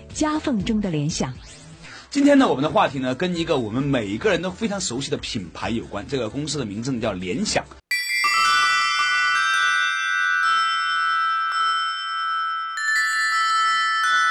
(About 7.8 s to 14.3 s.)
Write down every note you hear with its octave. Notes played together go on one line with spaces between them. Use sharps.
B6 D7
C7
D6
E6
F#6
D6
E6
D6
G6
F#6
E6
E6
A6
A6
B6
A6
E6
E6
F#6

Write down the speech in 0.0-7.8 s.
夹缝中的联想。今天呢，我们的话题呢，跟一个我们每一个人都非常熟悉的品牌有关。这个公司的名字呢叫联想